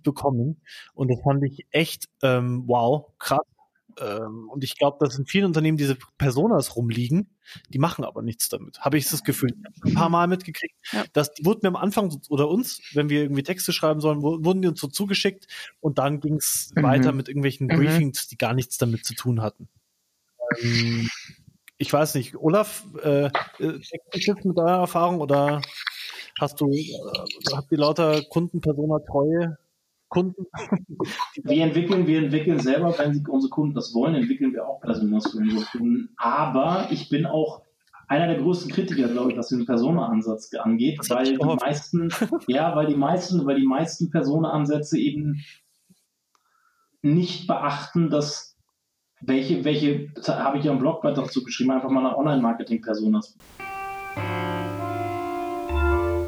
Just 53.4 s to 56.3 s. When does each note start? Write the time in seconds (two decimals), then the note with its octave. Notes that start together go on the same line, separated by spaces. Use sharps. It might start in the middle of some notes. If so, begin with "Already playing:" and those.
53.60 G4
54.17 G#2 F3 D4 E4 F#4
54.79 F4
55.69 D2 F4 A5 B5
55.92 E2 A4 D5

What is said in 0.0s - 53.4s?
bekommen. Und das fand ich echt ähm, wow, krass. Ähm, und ich glaube, dass in vielen Unternehmen diese Personas rumliegen, die machen aber nichts damit. Habe ich das Gefühl. Ich ein paar Mal mitgekriegt, Ja. dass die wurden mir am Anfang oder uns, wenn wir irgendwie Texte schreiben sollen, wu- wurden die uns so zugeschickt und dann ging es Mhm. weiter mit irgendwelchen Mhm. Briefings, die gar nichts damit zu tun hatten. Ähm, ich weiß nicht, Olaf, äh, äh, sich das mit deiner Erfahrung oder hast du, äh, habt ihr lauter Kundenpersona treue Kunden? Wir entwickeln, wir entwickeln selber, wenn sie, unsere Kunden das wollen, entwickeln wir auch Personas für unsere Kunden. Aber ich bin auch einer der größten Kritiker, glaube ich, was den Persona-Ansatz angeht, Das weil die gehofft. meisten, ja, weil die meisten, weil die meisten Persona-Ansätze eben nicht beachten, dass welche, welche, habe ich ja im Blogbeitrag dazu geschrieben, einfach mal nach Online-Marketing-Personas